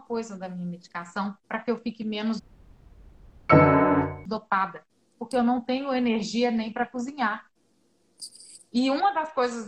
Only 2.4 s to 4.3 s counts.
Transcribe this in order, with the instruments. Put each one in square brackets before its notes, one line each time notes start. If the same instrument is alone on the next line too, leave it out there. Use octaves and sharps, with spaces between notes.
[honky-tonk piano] F#2 D3 B4 D#5 E6 C#7